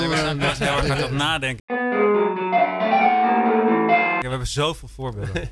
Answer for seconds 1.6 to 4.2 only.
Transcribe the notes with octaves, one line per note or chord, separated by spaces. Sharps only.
B3
G#3
F#3
F#3
F5
F#3 E5
A3 E5
G5
A2 F#5
A#3
A3
E3
F#3 F5